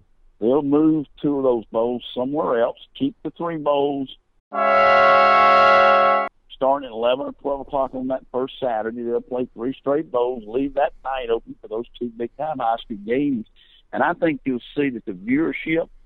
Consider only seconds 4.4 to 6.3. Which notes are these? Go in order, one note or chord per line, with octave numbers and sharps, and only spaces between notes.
G#3 C#4 F#4 C#5 E5 F5